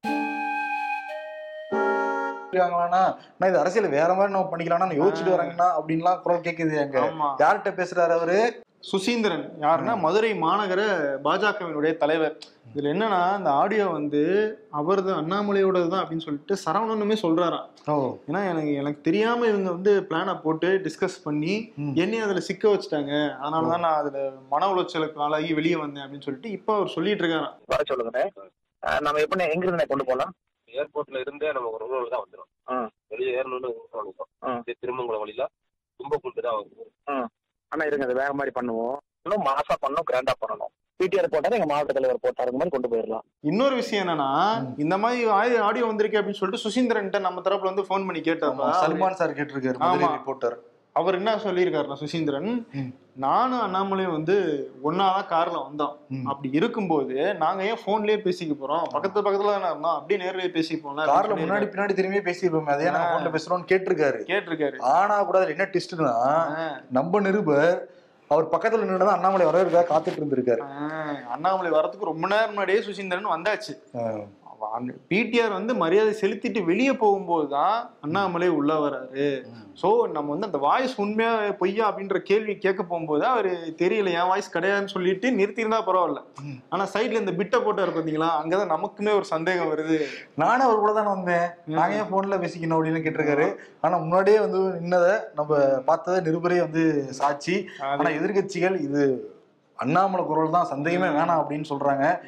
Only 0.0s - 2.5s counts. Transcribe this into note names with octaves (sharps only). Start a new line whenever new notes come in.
A3 D4 G5 G#5
D#5
A3 C#4 G4 A#4